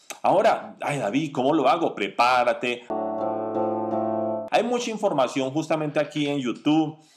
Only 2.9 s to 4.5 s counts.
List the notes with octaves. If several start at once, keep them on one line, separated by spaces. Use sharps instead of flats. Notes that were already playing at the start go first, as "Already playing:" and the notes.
Already playing: A2 F#3 A3 D4
A2 F3 A3
A2 F3 A3
A2 F3 A3